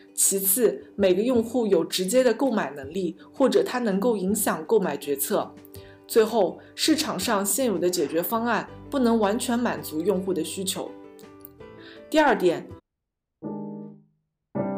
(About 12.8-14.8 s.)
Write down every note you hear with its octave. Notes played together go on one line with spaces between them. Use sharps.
D#3 G#3 D4 G4
C3 G3 D4